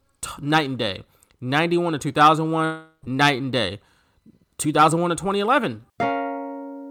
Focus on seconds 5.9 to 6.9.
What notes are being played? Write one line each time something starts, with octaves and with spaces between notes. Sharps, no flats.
C#4 A#4 F5